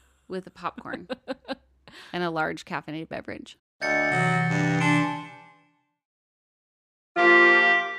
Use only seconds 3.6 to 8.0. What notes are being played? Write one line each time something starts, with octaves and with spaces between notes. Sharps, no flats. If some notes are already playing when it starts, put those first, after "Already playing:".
D2 D#5 G6 A6 C#7
C3 E3 F#3
G2
D4 G#5 C6 D7
F3 A#3 F4 G4